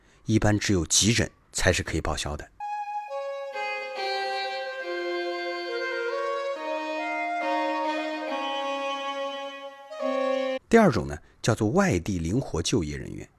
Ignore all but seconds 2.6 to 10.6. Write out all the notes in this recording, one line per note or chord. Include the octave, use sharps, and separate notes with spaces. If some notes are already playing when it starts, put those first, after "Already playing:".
Already playing: G#5
C#5
G#4 C5
G4
F4
A#4
C5
A#4
C#5
D#4 D#5
C#5
D#5
F5
D#4 C#5
D#4 D#5
F5
D#5
C5
C#4 C#5
D#5
C4 C#5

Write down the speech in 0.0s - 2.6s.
一般只有急诊才是可以报销的。